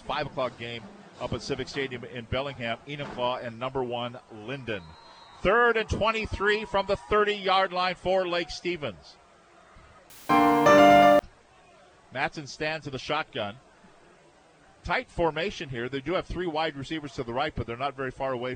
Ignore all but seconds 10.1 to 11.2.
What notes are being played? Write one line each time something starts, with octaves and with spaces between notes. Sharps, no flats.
D3 A#3 D4 G5 C6
D3 G3 D4 D5
F5
F5
D4 D5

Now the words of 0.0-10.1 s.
Five o'clock game up at Civic Stadium in Bellingham, Enumclaw and number one Lynden. Third and 23 from the 30-yard line for Lake Stevens.